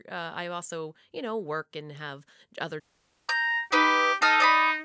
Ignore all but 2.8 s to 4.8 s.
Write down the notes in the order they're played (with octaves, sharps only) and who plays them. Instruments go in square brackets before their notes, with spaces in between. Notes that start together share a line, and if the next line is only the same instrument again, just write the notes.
[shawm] A#5 [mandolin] G6
[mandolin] D#4 B4 [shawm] G4
[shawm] D#4 [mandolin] A4 D#5 F6
[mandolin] D5 D#5 B5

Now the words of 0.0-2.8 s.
uh, I also, you know, work and have other